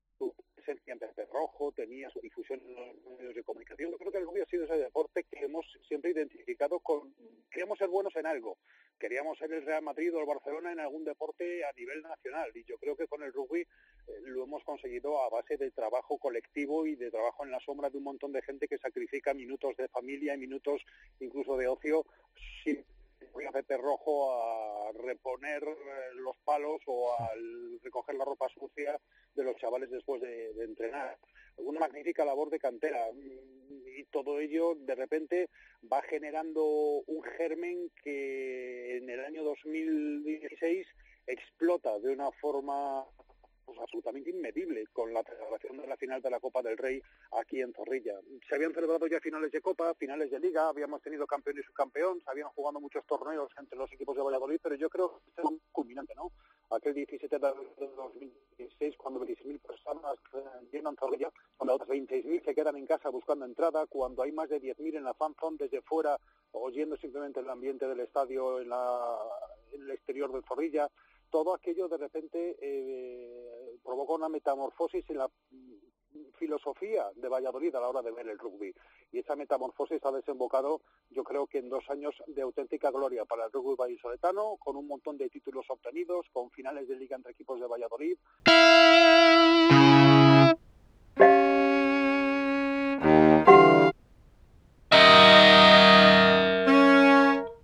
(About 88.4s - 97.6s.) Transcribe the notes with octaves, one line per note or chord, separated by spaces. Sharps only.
E4 F5
C#3
C#4 G4 D#5 F5
D#2 D#3
D3 E3 G3 F#4 G4 F5 F#5
D#3 A#4 D#5 E5
C#4